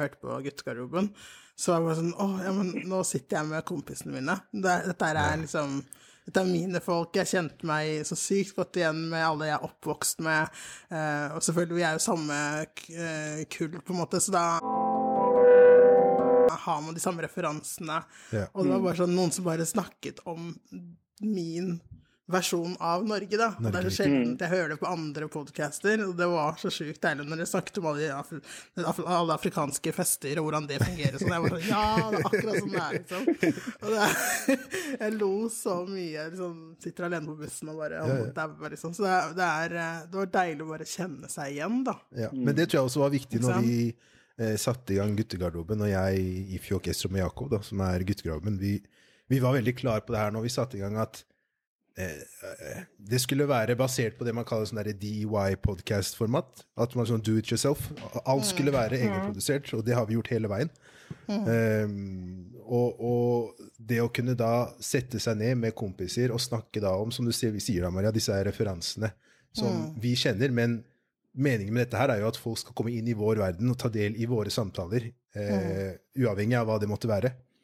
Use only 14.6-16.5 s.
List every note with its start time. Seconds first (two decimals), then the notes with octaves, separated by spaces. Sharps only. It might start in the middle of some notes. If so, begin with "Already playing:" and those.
Already playing: A2 C4
14.74 F3
14.95 C3
15.15 E3 G3
15.36 B2
15.56 G3
15.77 C3
15.97 F3
16.19 B2 C4